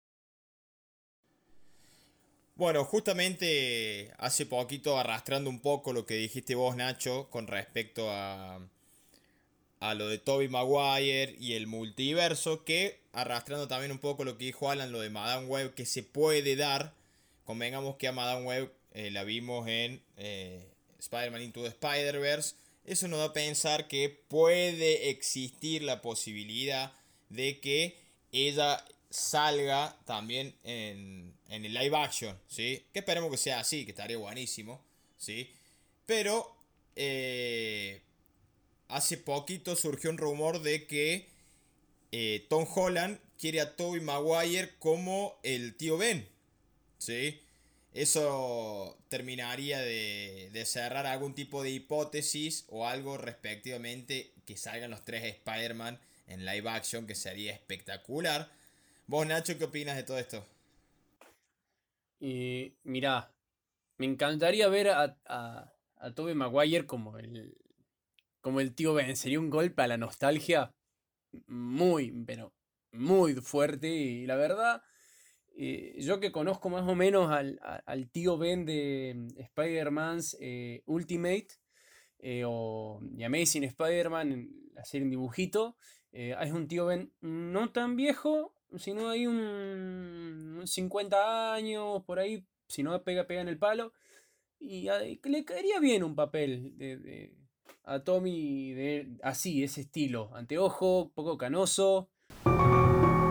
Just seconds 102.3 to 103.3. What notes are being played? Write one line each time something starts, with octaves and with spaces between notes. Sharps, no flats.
E1 D6
C#6
B2
D6
B2
E1 C#6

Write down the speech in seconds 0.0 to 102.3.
Bueno, justamente hace poquito arrastrando un poco lo que dijiste vos, Nacho, con respecto a, a lo de Toby Maguire y el multiverso, que arrastrando también un poco lo que dijo Alan, lo de Madame Web, que se puede dar, convengamos que a Madame Web eh, la vimos en eh, Spider-Man Into the Spider-Verse. Eso nos da a pensar que puede existir la posibilidad de que ella salga también en, en el live action, ¿sí? Que esperemos que sea así, que estaría buenísimo, ¿sí? Pero eh, hace poquito surgió un rumor de que Tom Holland quiere a Tobey Maguire como el tío Ben, ¿sí? Eso terminaría de, cerrar algún tipo de hipótesis o algo respectivamente que salgan los tres Spider-Man en live action, que sería espectacular. Vos, Nacho, ¿qué opinas de todo esto? Y mirá, me encantaría ver a, a, a Tobey Maguire como el, como el tío Ben. Sería un golpe a la nostalgia muy, pero muy fuerte. Y la verdad, eh, yo que conozco más o menos al, tío Ben de mm, Spider-Man's eh, Ultimate eh, o The Amazing Spider-Man, la serie dibujito, es un tío Ben no tan viejo, sino hay un, 50 años por ahí, si no pega, pega en el palo, y le caería bien un papel de, a Tommy de, así, ese estilo, anteojo, poco canoso,